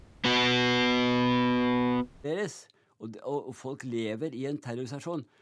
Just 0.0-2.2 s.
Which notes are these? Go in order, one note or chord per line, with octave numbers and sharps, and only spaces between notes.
B3 F#4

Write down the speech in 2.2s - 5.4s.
deres. Og, folk lever i en terrorisasjon.